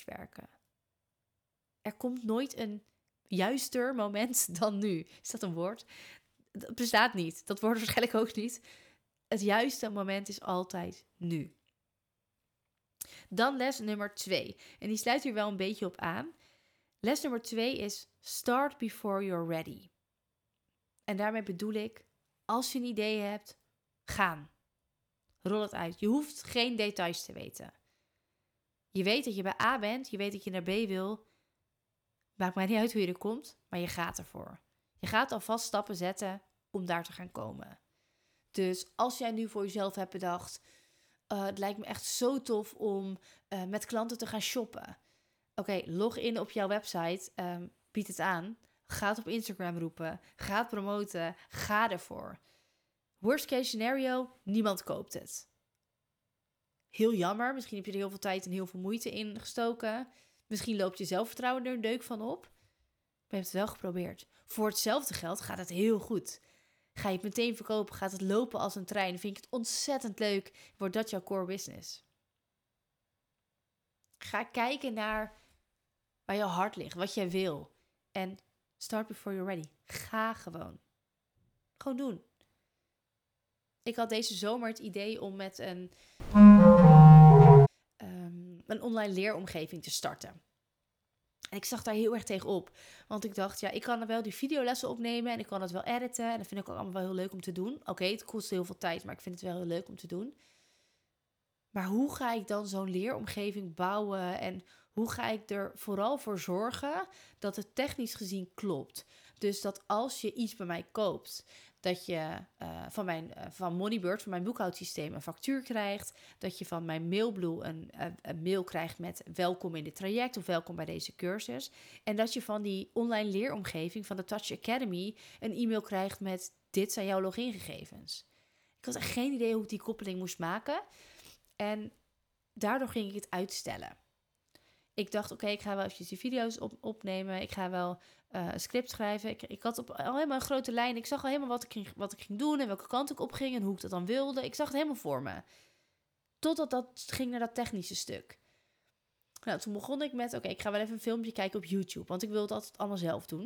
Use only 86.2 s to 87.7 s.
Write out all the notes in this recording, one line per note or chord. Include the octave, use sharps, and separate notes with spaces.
G#3
F3
F3
D#3
C#3
D#3
C#3